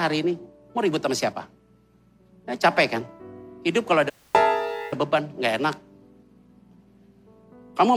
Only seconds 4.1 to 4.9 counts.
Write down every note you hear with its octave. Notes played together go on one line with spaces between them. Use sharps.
G#4 A#4 E5 A5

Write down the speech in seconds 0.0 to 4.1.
hari ini? Mau ribut sama siapa? Ya, capek kan? Hidup kalau ada